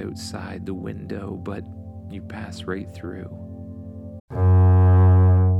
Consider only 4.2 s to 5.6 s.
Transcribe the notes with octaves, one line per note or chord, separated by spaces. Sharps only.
F#2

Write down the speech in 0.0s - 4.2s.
outside the window, but you pass right through.